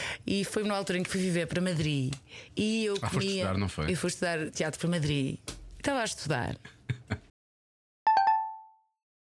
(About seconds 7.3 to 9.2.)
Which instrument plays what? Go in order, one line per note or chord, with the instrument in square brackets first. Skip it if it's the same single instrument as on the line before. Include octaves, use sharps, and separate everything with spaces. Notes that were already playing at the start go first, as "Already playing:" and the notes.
[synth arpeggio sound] A5
G5
A5